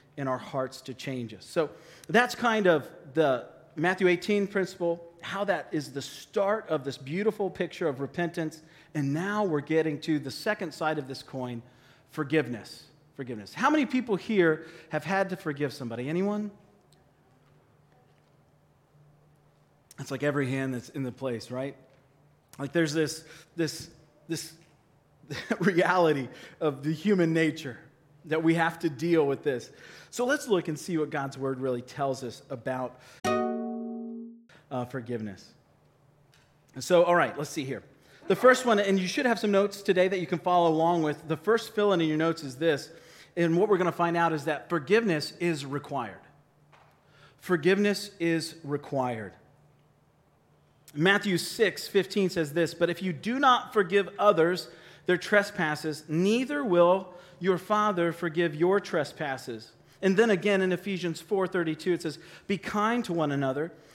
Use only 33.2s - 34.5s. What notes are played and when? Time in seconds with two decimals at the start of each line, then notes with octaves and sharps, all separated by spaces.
33.25 A#3 F#4 G4 A4 D#5